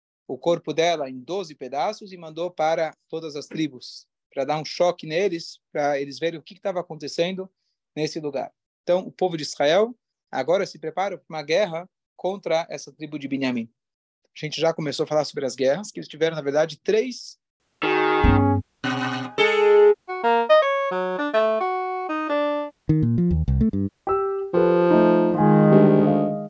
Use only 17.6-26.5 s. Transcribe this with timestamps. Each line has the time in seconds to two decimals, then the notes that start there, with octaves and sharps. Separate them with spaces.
17.83 D#3 F#4 G#4
18.24 G2 B3 C#4
18.84 B2
19.38 G#3 G#4 A4
20.09 F#4
20.24 A#3
20.50 D#5
20.62 C#5
20.91 F#3
21.18 D4
21.34 A3
21.60 F#4
22.09 D#4
22.29 D4
22.89 D#3
23.03 A#2
23.18 F3
23.31 D#2
23.48 C2
23.61 A3
23.73 G2
24.07 G4 E6
24.54 F3 G4 A4 B4
24.91 A3 D#4
25.35 D#3 G#3 F4 G#5
25.71 D2 G3
26.06 D#5 F5